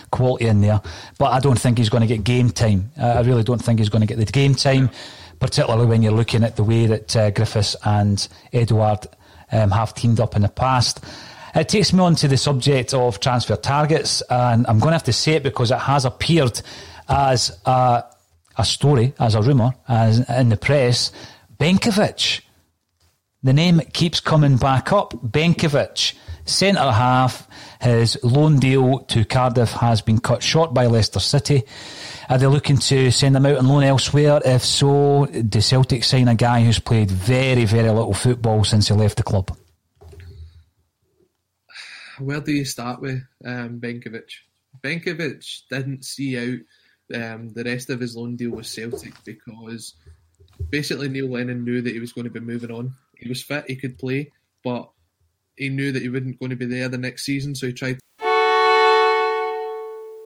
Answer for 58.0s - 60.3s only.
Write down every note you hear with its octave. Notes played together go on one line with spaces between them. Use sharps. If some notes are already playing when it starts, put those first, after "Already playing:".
F#4 A4